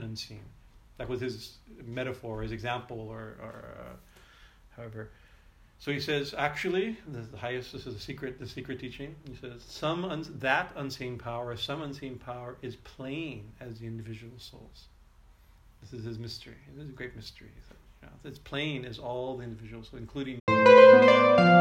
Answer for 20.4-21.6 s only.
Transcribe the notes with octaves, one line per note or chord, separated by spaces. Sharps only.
A2 C5
B4
C5
B3
C5
D5
F3 F5